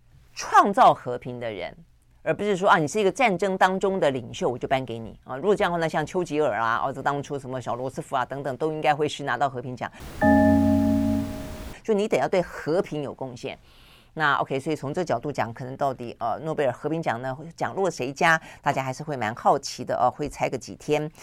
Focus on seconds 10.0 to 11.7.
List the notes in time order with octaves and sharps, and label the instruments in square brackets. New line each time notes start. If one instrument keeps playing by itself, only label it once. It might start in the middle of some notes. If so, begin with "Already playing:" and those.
[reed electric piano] F#2 A3 C#4 D#5 G#5 A6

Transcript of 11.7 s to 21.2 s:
就你得要对和平有贡献。那 OK，所以从这角度讲，可能到底呃诺贝尔和平奖呢奖落谁家，大家还是会蛮好奇的哦，会猜个几天。